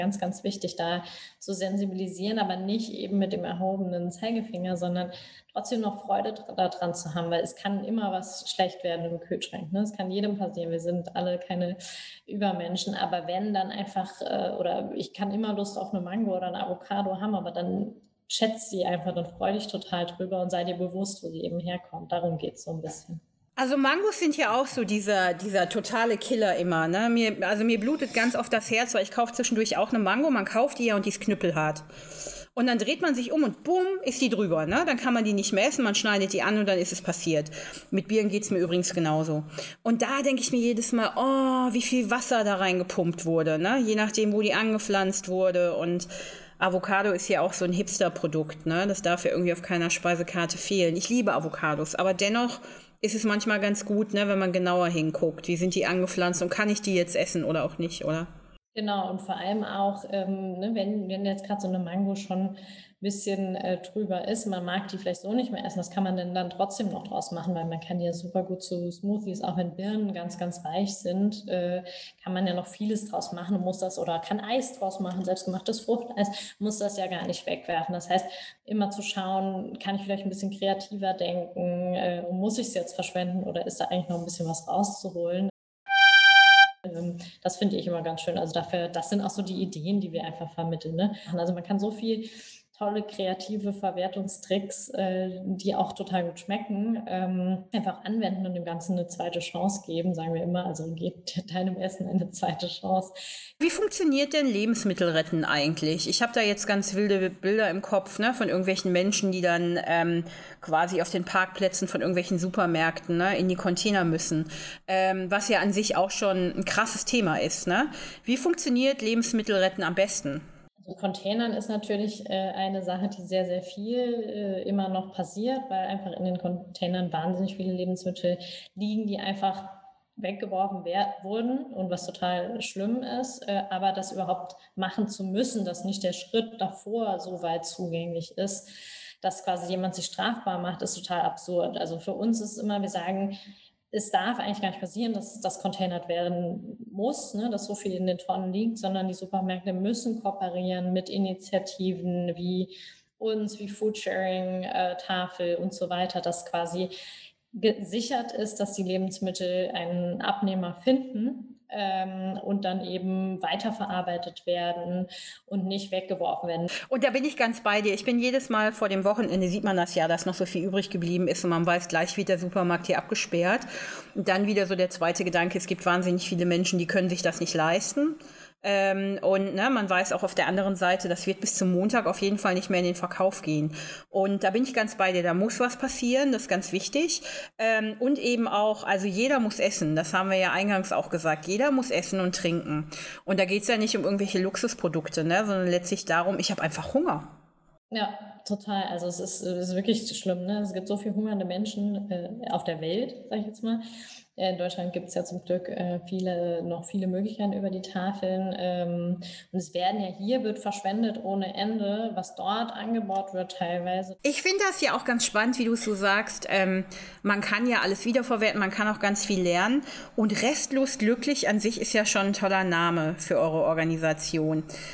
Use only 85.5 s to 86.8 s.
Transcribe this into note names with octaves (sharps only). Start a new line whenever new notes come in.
G5